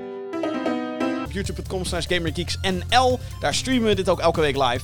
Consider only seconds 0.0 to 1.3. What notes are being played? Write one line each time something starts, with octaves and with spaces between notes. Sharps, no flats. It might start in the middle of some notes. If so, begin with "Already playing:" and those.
Already playing: G3 B3
E4
D#4
C4
B3 D#4
C4 E4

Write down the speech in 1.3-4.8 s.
op youtube.com slash gamergeeksnl. Daar streamen we dit ook elke week live.